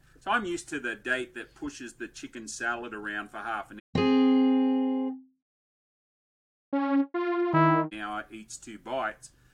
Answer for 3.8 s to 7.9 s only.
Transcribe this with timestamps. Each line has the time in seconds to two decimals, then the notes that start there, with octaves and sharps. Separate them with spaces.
3.95 C4 G#4
6.73 C#4
7.14 F4
7.53 D#3 E4